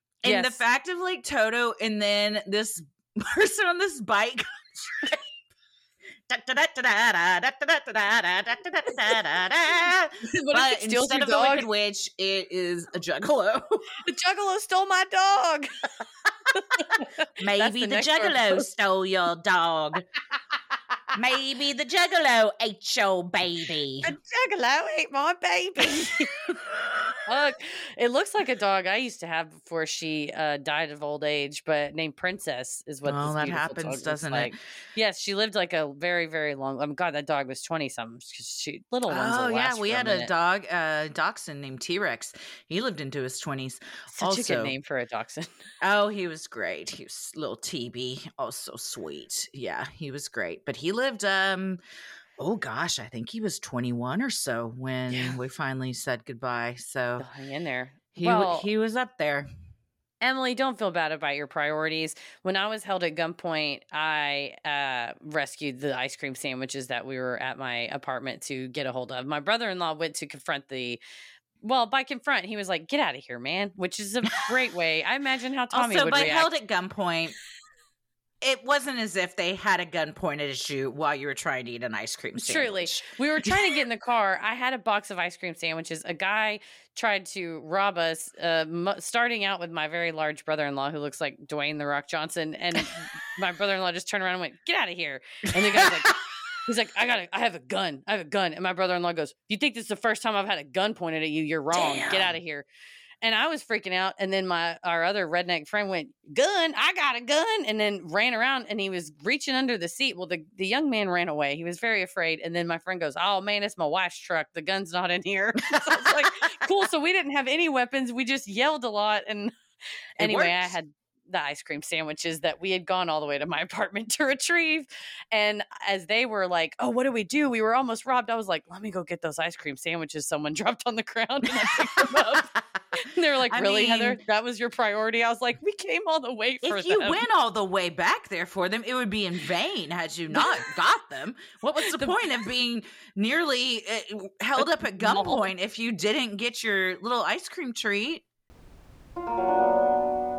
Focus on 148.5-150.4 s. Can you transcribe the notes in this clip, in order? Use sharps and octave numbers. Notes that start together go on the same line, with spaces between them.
F4
A#3
F#3
D4
B3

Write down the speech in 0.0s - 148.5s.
And the fact of like Toto, and then this person on this bike. But instead of the? Wicked Witch, it is a juggalo. The Juggalo stole my dog. Maybe the the, juggalo one. stole your dog. Maybe the juggalo ate your baby. The Juggalo ate my baby. Look, it looks like a dog I used to have before she uh, died of old age, but named Princess is what. Oh, that happens, doesn't it? Yes, she lived like a very, very long. Oh God, that dog was twenty something. She little ones. Oh yeah, we had a dog, uh, dachshund named T Rex. He lived into his twenties. Such a good name for a dachshund. Oh, he was great. He was little TB. Oh, so sweet. Yeah, he was great. But he lived um oh gosh, I think he was 21 or so when Yeah. we finally said goodbye. So hang in there. he well, he was up there. Emily, don't feel bad about your priorities. When I was held at gunpoint, I uh, rescued the ice cream sandwiches that we were at my apartment to get a hold of. My brother in law went to confront the. Well, by confront, he was like, "Get out of here, man!" Which is a great way. I imagine how Tommy also, would by react. held at gunpoint. It wasn't as if they had a gun pointed at you while you were trying to eat an ice cream sandwich. Truly, we were trying to get in the car. I had a box of ice cream sandwiches. A guy tried to rob us, uh, m- starting out with my very large brother in law who looks like Dwayne the Rock Johnson. And my brother in law just turned around and went, Get out of here. And the guy's like, He's like, I got to I have a gun. I have a gun. And my brother in law goes, You think this is the first time I've had a gun pointed at you? You're wrong. Damn. Get out of here. And I was freaking out. And then my our other redneck friend went, Gun, I got a gun. And then ran around and he was reaching under the seat. Well, the, the young man ran away. He was very afraid. And then my friend goes, Oh man, it's my wife's truck. The gun's not in here. so I was like, cool. So we didn't have any weapons. We just yelled a lot. And anyway, I had the ice cream sandwiches that we had gone all the way to my apartment to retrieve. And as they were like, Oh, what do we do? We were almost robbed. I was like, Let me go get those ice cream sandwiches someone dropped on the ground. And I picked them up. And they were like, I Really, mean- Heather? That was your priority? I was like, We came all the way for them. if you them. went all the way back there for them, it would be in vain had you not got them. What was the, point of being nearly uh, held up at gunpoint if you didn't get your little ice cream treat?